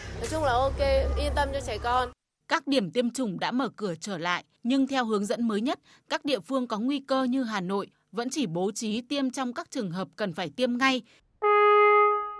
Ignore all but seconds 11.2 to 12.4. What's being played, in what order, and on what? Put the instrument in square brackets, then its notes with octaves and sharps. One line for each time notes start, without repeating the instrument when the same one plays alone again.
[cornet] G#4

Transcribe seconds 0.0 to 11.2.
Nói chung là ok, yên tâm cho trẻ con. Các điểm tiêm chủng đã mở cửa trở lại, nhưng theo hướng dẫn mới nhất, các địa phương có nguy cơ như Hà Nội vẫn chỉ bố trí tiêm trong các trường hợp cần phải tiêm ngay